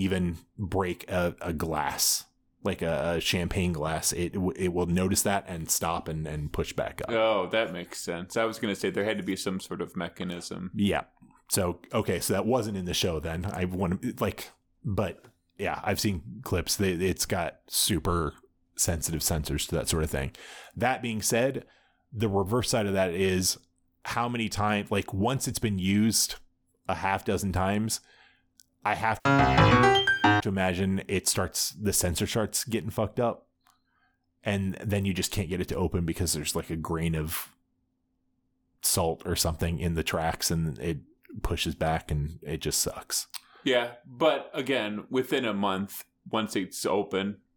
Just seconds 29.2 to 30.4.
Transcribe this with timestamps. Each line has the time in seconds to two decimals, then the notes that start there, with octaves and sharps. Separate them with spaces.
29.25 C#3
29.39 C2
29.58 G#1
29.71 B2
29.83 G4
29.95 G7
30.07 G6
30.24 G#2